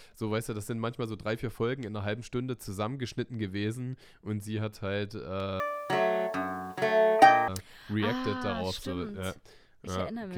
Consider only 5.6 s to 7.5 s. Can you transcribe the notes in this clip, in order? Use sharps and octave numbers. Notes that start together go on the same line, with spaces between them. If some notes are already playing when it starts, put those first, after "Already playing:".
Already playing: D5
F#3 A3
F#2
F#3 A3
A#2 D#5 G5